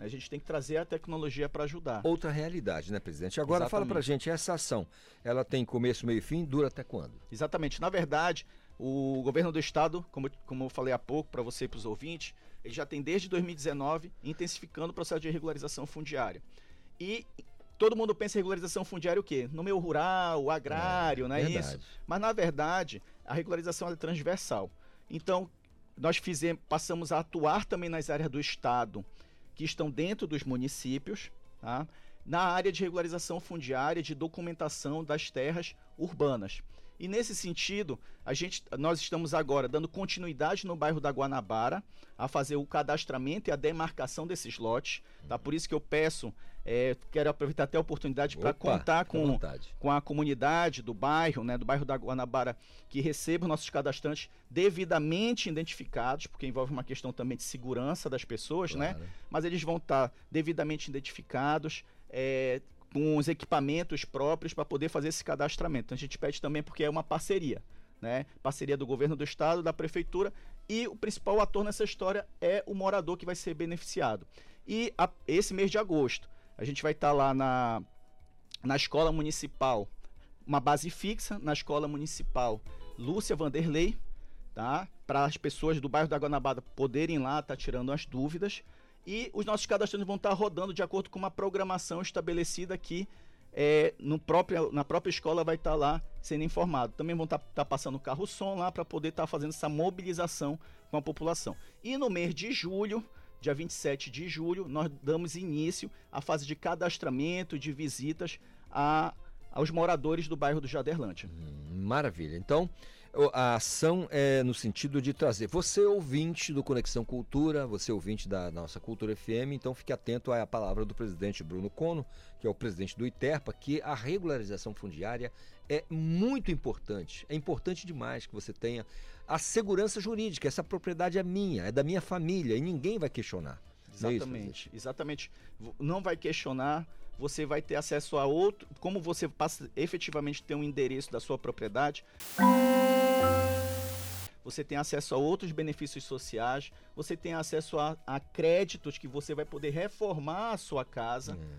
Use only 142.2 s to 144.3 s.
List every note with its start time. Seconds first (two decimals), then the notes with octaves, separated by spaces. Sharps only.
142.39 G3 B3 C4 B5
143.20 F#2 E6